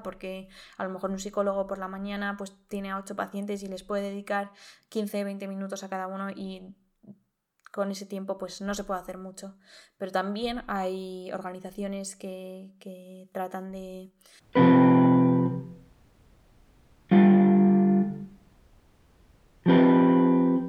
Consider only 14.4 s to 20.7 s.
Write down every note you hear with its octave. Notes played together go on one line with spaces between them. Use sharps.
C3 F3 C4 G4 B4
D3 G3 D4 F4
F3 C4 G4 B4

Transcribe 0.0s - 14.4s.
porque a lo mejor un psicólogo por la mañana pues tiene a ocho pacientes y les puede dedicar 15, 20 minutos a cada uno y con ese tiempo pues no se puede hacer mucho. Pero también hay organizaciones que, que tratan de